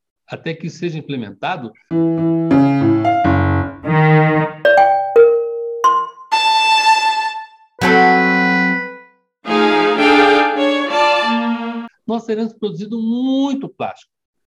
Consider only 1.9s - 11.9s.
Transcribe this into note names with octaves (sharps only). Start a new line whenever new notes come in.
E3
E3
C#3
A2
F5
F#1
D#3
D5
G5
A#4
C6
A5
F#3 C4 A4 B4
F3 A3 D#4 G#4 F5
D4 D#4 G#4 A4 F5 G5
D4 C#5
F4 D5 A5
A#3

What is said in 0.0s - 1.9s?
até que seja implementado,